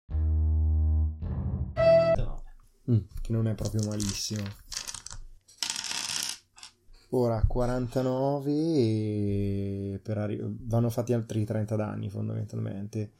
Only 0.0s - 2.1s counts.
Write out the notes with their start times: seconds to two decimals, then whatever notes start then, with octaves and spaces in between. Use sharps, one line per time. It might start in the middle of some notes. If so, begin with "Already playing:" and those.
0.10 D#2
1.22 D#1 C2 F#2
1.77 B2 D3 E3 E5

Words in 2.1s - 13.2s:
49. Mm, che non è proprio malissimo. Ora 49 e per arri- vanno fatti altri 30 danni fondamentalmente.